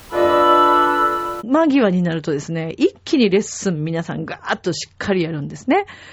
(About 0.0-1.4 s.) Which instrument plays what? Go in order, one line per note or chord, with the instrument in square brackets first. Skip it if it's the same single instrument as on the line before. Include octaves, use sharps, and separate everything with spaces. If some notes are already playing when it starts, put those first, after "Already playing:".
[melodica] D4 A4 B4 [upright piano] F4 D5 D#5 [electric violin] B5 [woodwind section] E6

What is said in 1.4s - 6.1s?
際になるとですね、一気にレッスン皆さんガーッとしっかりやるんですね。